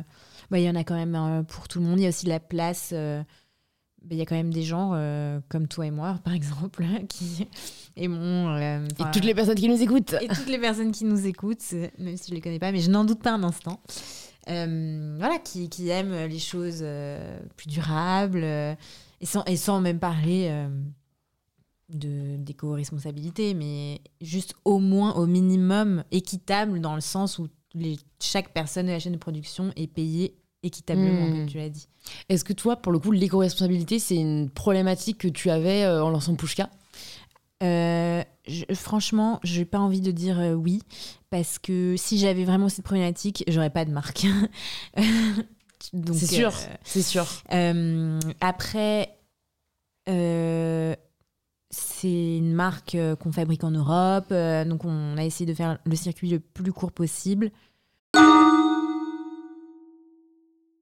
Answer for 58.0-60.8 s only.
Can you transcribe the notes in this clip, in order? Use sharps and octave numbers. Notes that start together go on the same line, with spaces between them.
D#4 E4 F#5 A#5 D6 D#6 F#6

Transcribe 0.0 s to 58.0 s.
Bah, il y en a quand même pour tout le monde. Il y a aussi la place il y a quand même des gens euh, comme toi et moi, par exemple, qui aimons. Euh, et toutes les personnes qui nous écoutent. Et toutes les personnes qui nous écoutent, même si je ne les connais pas, mais je n'en doute pas un instant. Euh, voilà, qui, qui, aiment les choses plus durables et, sans, et sans même parler de d'éco-responsabilité, mais juste au moins, au minimum, équitable dans le sens où les, chaque personne de la chaîne de production est payée équitablement, hmm. comme tu l'as dit. Est-ce que toi, pour le coup, l'éco-responsabilité, c'est une problématique que tu avais euh, en lançant Pushka? Euh, franchement, je n'ai pas envie de dire euh, oui, parce que si j'avais vraiment cette problématique, j'aurais pas de marque. c'est sûr, c'est sûr. après, c'est une marque qu'on fabrique en Europe, donc on a essayé de faire le circuit le plus court possible